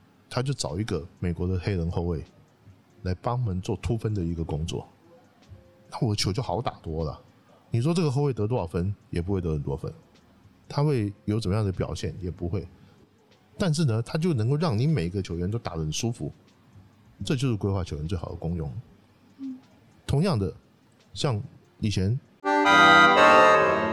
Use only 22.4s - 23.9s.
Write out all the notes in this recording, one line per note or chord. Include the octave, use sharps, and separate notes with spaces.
D4 G4
E2 G2 F5 G5 B5 D#6
D#2 A4 C5 C#5 D#5 E6
F#2 A2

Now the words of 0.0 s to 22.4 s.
他就找一个美国的黑人后卫。来帮忙做突分的一个工作，那我的球就好打多了。你说这个后卫得多少分，也不会得很多分，他会有怎么样的表现，也不会。但是呢，他就能够让你每个球员都打得很舒服，这就是规划球员最好的功用。同样的，像以前